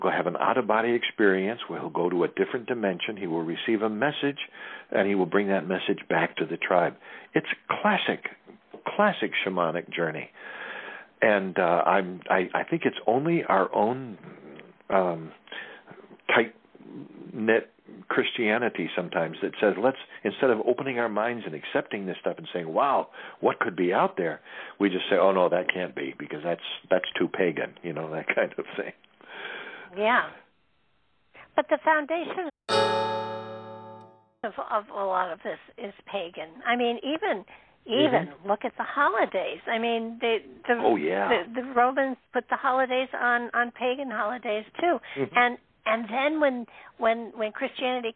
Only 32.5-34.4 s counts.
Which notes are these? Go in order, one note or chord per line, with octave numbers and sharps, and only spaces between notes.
A2 F#3 D4 G#4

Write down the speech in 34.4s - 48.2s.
of of a lot of this is pagan. I mean even even mm-hmm. look at the holidays i mean they the oh yeah the, the romans put the holidays on on pagan holidays too mm-hmm. and and then when when when christianity